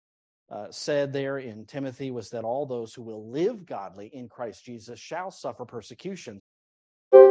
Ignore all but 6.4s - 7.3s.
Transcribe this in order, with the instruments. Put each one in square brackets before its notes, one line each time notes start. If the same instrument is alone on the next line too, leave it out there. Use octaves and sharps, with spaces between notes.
[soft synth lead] G4 [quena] C5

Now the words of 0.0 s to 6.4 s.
uh, said there in Timothy was that all those who will live godly in Christ Jesus shall suffer persecution.